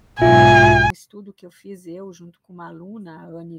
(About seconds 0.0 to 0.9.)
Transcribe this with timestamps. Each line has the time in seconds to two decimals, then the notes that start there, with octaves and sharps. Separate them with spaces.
0.22 B1 G#2 F4 E5 G#5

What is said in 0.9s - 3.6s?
estudo que eu fiz eu junto com uma aluna, a Anne